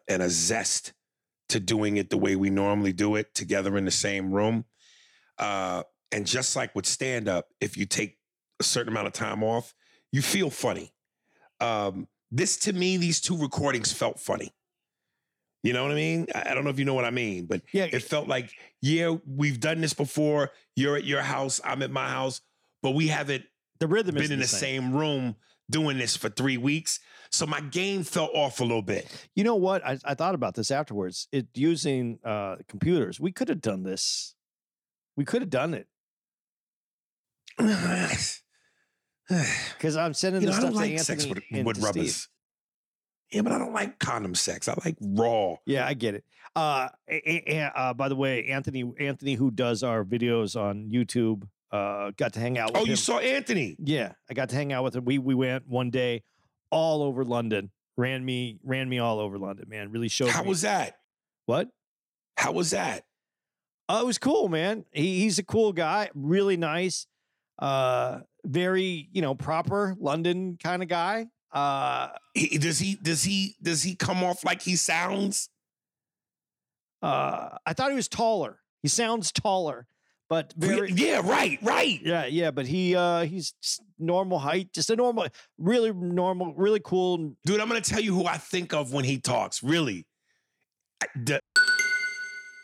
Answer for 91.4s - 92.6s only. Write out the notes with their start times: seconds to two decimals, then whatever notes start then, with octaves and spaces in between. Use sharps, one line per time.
91.56 F#6
91.68 F#6
91.79 C7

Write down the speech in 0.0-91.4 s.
and a zest to doing it the way we normally do it together in the same room. Uh and just like with stand up, if you take a certain amount of time off, you feel funny. Um, this to me, these two recordings felt funny. You know what I mean? I don't know if you know what I mean, but Yeah. it felt like, yeah, we've done this before. You're at your house, I'm at my house, but we haven't The rhythm is been in the same room doing this for three weeks. So my game fell off a little bit. You know what? I, I thought about this afterwards. It using uh, computers. We could have done this. We could have done it because I'm sending you the know, I stuff don't to like Anthony sex with, and with to Steve. rubbers. Yeah, but I don't like condom sex. I like raw. Yeah, I get it. Uh, a- a- uh, by the way, Anthony, Anthony, who does our videos on YouTube, uh, got to hang out with Oh, him. you saw Anthony. Yeah, I got to hang out with him. We we went one day all over London. Ran me ran me all over London, man. Really showed How me was that? what? How was that? Oh, it was cool, man. He, he's a cool guy, really nice, uh, very you know proper London kind of guy. Uh, He, does he does he does he come off like he sounds? uh, I thought he was taller. He sounds taller, but very yeah, right, right. yeah, yeah. But he uh, he's normal height, just a normal, really normal, really cool. Dude, I'm gonna tell you who I think of when he talks. Really, the